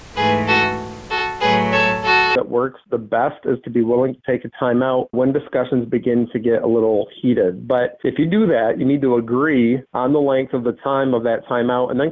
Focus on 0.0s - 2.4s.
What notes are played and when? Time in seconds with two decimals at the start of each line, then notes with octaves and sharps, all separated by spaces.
0.16 G#2 E3 A3 G#4 B4
0.47 F#4 A4
1.10 F#4 A4
1.40 A2 F#3 A3 G#4 B4
1.72 A4 C#5
2.04 F#4 A4